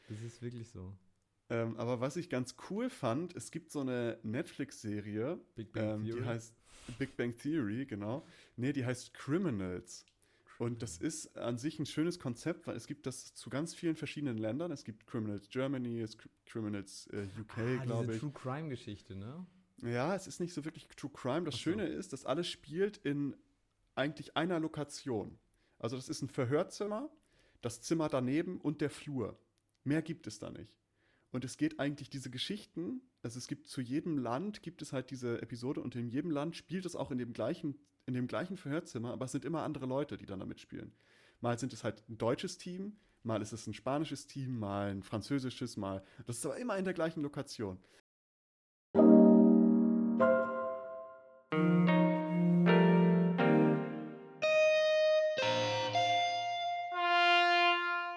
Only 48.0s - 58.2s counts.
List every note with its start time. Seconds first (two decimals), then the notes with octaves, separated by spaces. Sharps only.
48.95 G3 A#3 C#4 D#4 D#5
50.20 C5 E5 C6 F6
51.52 D#3 F3
51.87 D#4 C#5
52.27 F3
52.66 G3 A3 A#4
53.38 D#3 G3 A#3 C4
54.43 D#5
55.38 C5 A#5
55.95 F5
56.95 F4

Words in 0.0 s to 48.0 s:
Das ist wirklich so. Ähm, aber was ich ganz cool fand, es gibt so eine Netflix-Serie, ähm, die heißt Big Bang Theory, genau. Nee, die heißt Criminals. Und das ist an sich ein schönes Konzept, weil es gibt das zu ganz vielen verschiedenen Ländern. Es gibt Criminals Germany, es gibt Criminals äh, UK, ah, glaube ich. True Crime Geschichte, ne? Ja, es ist nicht so wirklich True Crime. Das so. Schöne ist, dass alles spielt in eigentlich einer Lokation. Also das ist ein Verhörzimmer, das Zimmer daneben und der Flur. Mehr gibt es da nicht. Und es geht eigentlich diese Geschichten, also es gibt zu jedem Land gibt es halt diese Episode und in jedem Land spielt es auch in dem gleichen in dem gleichen Verhörzimmer, aber es sind immer andere Leute, die dann da mitspielen. Mal sind es halt ein deutsches Team, mal ist es ein spanisches Team, mal ein französisches, mal. Das ist aber immer in der gleichen Lokation.